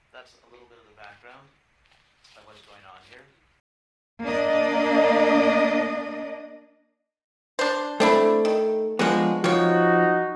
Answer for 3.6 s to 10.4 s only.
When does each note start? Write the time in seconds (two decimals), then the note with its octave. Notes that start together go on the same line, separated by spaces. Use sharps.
4.22 A#3 D4 D#5
7.59 D4 C5
8.00 A3 C4 D4 E4
8.45 D#3
8.99 F3 G#3 B3 D4 F#4
9.44 F3 C4 D#4 F#4 C#5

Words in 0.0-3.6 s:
That's a little bit of the background of what's going on here.